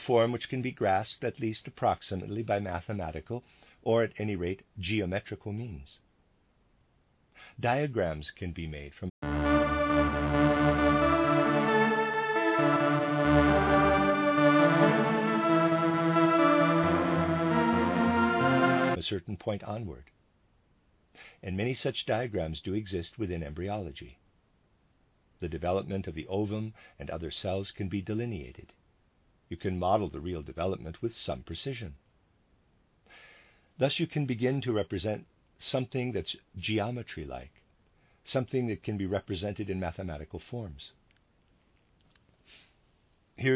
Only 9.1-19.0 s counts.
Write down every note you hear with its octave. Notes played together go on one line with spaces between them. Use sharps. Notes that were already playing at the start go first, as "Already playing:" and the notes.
D2
D4
D4
D2
D2
D3
D2
D4
E4
D3
A3
A4
A4
A4
E4
D3
D3
D3
D2
G3
D4
D4
D4
D3
E3
A3
A3
E4
E3
E3
E3
E4
D4
E3
F2
E3
E3
A#3
F2
A#3
F4
C3
F3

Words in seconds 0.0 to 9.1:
form which can be grasped at least approximately by mathematical or at any rate geometrical means. Diagrams can be made from